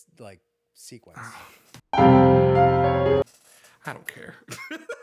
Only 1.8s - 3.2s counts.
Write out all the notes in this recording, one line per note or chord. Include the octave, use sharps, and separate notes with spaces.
G5
F2 C3 G3 F5
F5
C#5
G#4